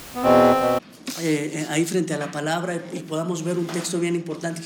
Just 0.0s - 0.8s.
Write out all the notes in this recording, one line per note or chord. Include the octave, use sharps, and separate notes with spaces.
B3
E2 B2 C4
B2